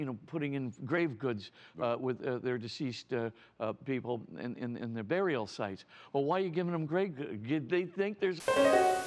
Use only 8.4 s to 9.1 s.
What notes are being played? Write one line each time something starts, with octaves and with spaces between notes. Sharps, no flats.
C5
C#4
D#5
F#4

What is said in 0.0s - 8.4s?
you know, putting in grave goods uh, with uh, their deceased uh, uh, people in, in, in their burial sites. Well, why are you giving them grave goods? They think there's